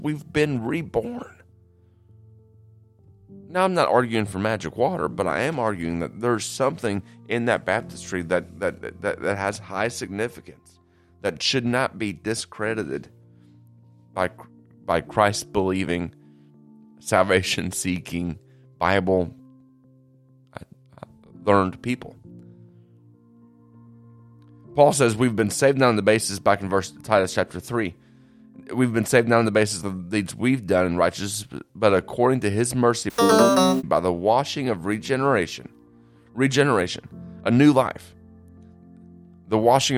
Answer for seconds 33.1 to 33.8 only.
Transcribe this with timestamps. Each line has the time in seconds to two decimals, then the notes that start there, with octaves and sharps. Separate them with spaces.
33.18 G2 A#3
33.29 G2 A3
33.39 A#2 G3
33.48 C3
33.57 F#3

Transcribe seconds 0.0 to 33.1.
we've been reborn. Now, I'm not arguing for magic water, but I am arguing that there's something in that baptistry that, that, that, that has high significance that should not be discredited by, by Christ believing, salvation seeking, Bible uh, learned people. Paul says we've been saved not on the basis, back in verse Titus chapter 3, we've been saved not on the basis of the deeds we've done in righteousness, but according to his mercy